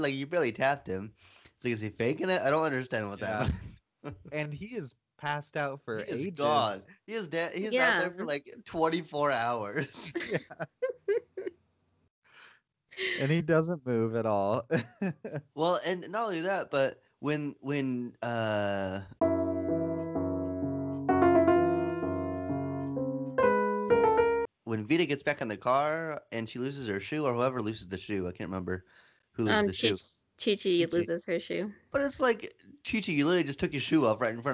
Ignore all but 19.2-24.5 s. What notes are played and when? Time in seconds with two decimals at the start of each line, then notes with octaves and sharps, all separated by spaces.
19.21 F#2 E4
19.68 E3
20.15 F#2
20.62 C#3
21.09 F#2 F#4
21.22 F4
21.35 E4
21.48 F4
21.56 E3
22.03 F#2
22.49 C#3
22.96 C4
23.38 C5
23.43 G#3 B4
23.90 C#2 A#4
24.04 A4
24.17 A#4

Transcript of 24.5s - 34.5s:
when Vida gets back in the car and she loses her shoe, or whoever loses the shoe, I can't remember who loses Um, the shoe. Chi Chi Chi-Chi. loses her shoe. But it's like Chi Chi, you literally just took your shoe off right in front